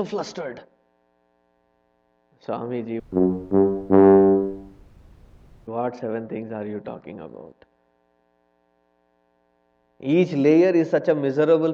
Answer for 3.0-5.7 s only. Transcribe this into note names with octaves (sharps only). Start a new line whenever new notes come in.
F#2
G2
G2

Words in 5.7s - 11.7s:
what seven things are you talking about? Each layer is such a miserable,